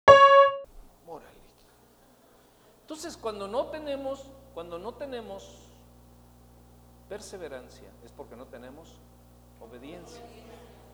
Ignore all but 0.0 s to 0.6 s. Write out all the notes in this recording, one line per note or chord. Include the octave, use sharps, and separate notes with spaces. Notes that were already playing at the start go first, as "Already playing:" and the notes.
C#5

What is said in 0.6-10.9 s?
órale. Entonces, cuando no tenemos, cuando no tenemos perseverancia, es porque no tenemos obediencia.